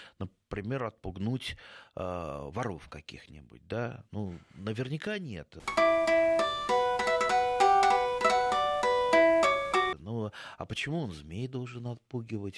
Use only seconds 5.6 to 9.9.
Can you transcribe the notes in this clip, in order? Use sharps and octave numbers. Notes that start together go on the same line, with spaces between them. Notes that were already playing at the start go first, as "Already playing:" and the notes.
C#6
E4 D6
E4
D5
B4 F#5
B4 F#5
E5
E5
B4 F#5
G4 F#5
F#5
B4
B4 E5
F#5
D5
B4
E4
C#5 D6
F#4 D6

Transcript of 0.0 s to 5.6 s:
например, отпугнуть э, воров каких-нибудь, да? Ну, наверняка нет.